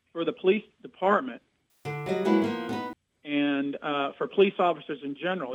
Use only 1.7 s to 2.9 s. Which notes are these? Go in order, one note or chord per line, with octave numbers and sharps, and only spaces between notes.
D3
F#3 G3 D#5
F#3 G#3 A#3 E4 F#4 B4
F3 A#3 B3
B3 D#4 B4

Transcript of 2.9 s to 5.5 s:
and uh, for police officers in general.